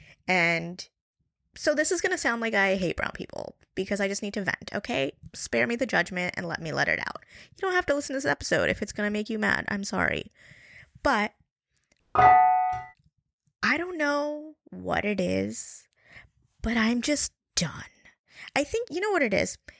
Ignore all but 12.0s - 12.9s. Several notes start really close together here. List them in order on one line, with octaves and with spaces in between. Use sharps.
D#6 F#5 B6 A5